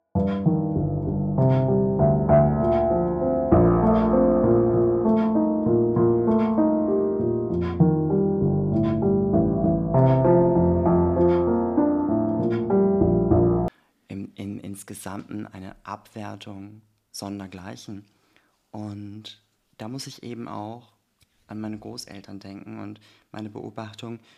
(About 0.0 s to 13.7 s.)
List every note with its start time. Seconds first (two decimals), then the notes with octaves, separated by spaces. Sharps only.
0.15 G2
0.46 D#3
0.76 G1
1.07 G1
1.38 C3
1.68 G3
1.99 D2
2.29 D2
2.60 A#2
2.90 F3
3.21 C4
3.52 A#1
3.83 A3
4.13 C4
4.43 A#2
4.74 A#2
5.05 A3
5.35 D#4
5.66 A#2
5.96 A#2
6.27 A3
6.58 D#4
6.88 G4
7.19 A#2
7.49 F2
7.80 D#3
8.10 G3
8.41 G1
8.72 A2
9.02 G3
9.33 A1
9.63 A1
9.94 C3
10.24 F3
10.55 F2
10.86 F2
11.16 F3
11.47 A#3
11.77 D4
12.08 A2
12.39 A#2
12.70 G3
13.00 A#1
13.31 A#1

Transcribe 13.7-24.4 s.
im, in, insgesamten eine Abwertung sondergleichen. Und da muss ich eben auch an meine Großeltern denken und meine Beobachtung,